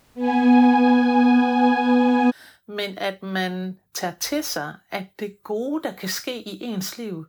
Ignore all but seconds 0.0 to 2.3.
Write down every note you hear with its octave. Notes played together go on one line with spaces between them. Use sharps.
B3 G#5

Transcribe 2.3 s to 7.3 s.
Men at man tager til sig, at det gode, der kan ske i ens liv,